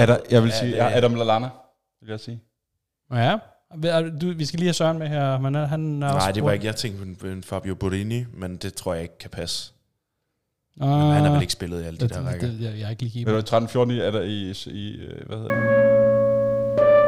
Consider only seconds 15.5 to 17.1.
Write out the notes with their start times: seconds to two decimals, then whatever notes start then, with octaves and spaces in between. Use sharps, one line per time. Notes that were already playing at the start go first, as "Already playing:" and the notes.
Already playing: A#2 A3 C#4 C#5
16.78 D5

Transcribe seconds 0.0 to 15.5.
Er der, jeg vil Ja, sige, det- ja, Adam Lallana, vil jeg sige. Ja, du, vi skal lige have Søren med her. Men han, han er også Nej, det var ikke, jeg tænkte på en- på en Fabio Borini, men det tror jeg ikke kan passe. Ah, Han har vel ikke spillet i alle de det, der det, rækker. det, jeg, jeg er ikke lige du, 13-14 er der i, i, øh, hvad hedder